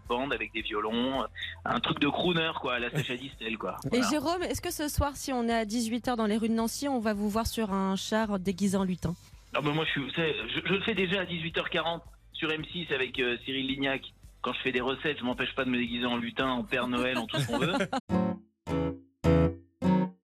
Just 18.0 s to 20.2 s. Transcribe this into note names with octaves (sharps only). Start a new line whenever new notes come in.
A2 F#3 C#4 F#4 C5
E2 C#3 E3
E2 C#3 E3
D#3 F#3 C4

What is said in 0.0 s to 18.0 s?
band, avec des violons, un truc de crooner, quoi, à la Sacha Distel, quoi. Et. Jérôme, est-ce que ce soir, si on est à 18h dans les rues de Nancy, on va vous voir sur un char déguisé en lutin? Ah ben moi, je, suis, je le fais déjà à 18h40 sur M6 avec euh, Cyril Lignac. Quand je fais des recettes, je m'empêche pas de me déguiser en lutin, en Père Noël, en tout ce qu'on veut.